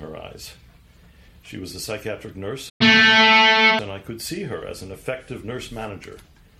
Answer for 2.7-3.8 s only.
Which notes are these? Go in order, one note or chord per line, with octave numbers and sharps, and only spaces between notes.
A3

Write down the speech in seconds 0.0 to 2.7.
her eyes. She was a psychiatric nurse,